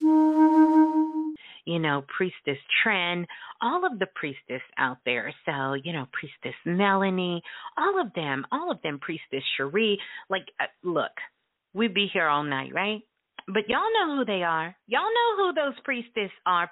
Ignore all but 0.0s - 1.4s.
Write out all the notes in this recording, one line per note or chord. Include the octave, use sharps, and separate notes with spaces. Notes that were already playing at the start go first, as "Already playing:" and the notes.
D#4